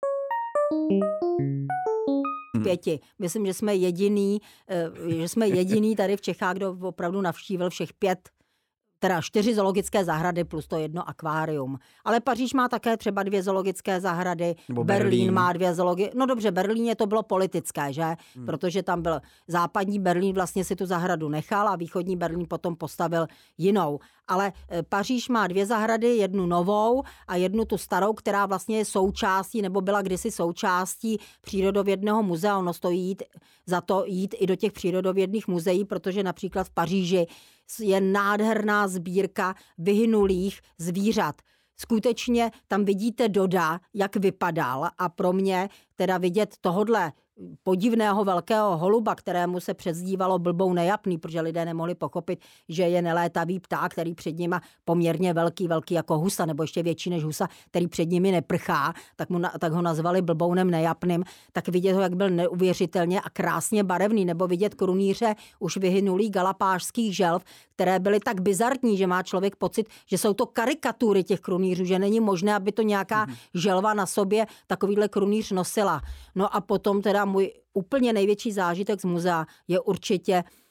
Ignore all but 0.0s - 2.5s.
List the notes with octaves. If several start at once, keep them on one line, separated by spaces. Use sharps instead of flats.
C#5
A#5
D5
D#4
G3
D#5
F4
C#3
F#5
A4
C#4
D#6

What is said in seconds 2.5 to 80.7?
hmm. pěti. Myslím, že jsme jediný, eh, že jsme jediný tady v Čechách, kdo opravdu navštívil všech pět teda čtyři zoologické zahrady plus to jedno akvárium. Ale Paříž má také třeba dvě zoologické zahrady, Nebo Berlín, Berlín. má dvě zoologické. No dobře, Berlíně to bylo politické, že? Hmm. Protože tam byl západní Berlín vlastně si tu zahradu nechal a východní Berlín potom postavil jinou. Ale eh, Paříž má dvě zahrady, jednu novou a jednu tu starou, která vlastně je součástí nebo byla kdysi součástí přírodovědného muzea. Ono stojí jít, za to jít i do těch přírodovědných muzeí, protože například v Paříži je nádherná sbírka vyhynulých zvířat. Skutečně tam vidíte Doda, jak vypadal a pro mě teda vidět tohodle podivného velkého holuba, kterému se přezdívalo blbou nejapný, protože lidé nemohli pochopit, že je nelétavý pták, který před nima poměrně velký, velký jako husa, nebo ještě větší než husa, který před nimi neprchá, tak, mu, tak ho nazvali blbounem nejapným, tak vidět ho, jak byl neuvěřitelně a krásně barevný, nebo vidět krunýře už vyhynulých galapářských želv, které byly tak bizarní, že má člověk pocit, že jsou to karikatury těch krunýřů, že není možné, aby to nějaká želva na sobě takovýhle krunýř nosila. No a potom teda můj úplně největší zážitek z muzea je určitě